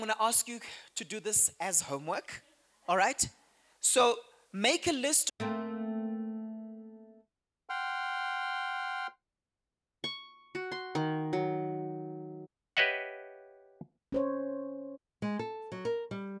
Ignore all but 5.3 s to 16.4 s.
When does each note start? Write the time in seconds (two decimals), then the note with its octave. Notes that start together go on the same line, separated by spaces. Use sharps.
5.40 A3 A#3 C4
7.69 F#5 G5 C6 F6
10.04 C#6
10.55 F#4
10.72 C6
10.95 D#3
11.33 F#3
12.77 G4 B4 C#5 D#5 E5 F#5
14.12 C#4 C5 C#5
15.22 G#3
15.39 A4
15.72 F#3
15.85 A#4
16.11 G3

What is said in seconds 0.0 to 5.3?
going to ask you to do this as homework. All right? So make a list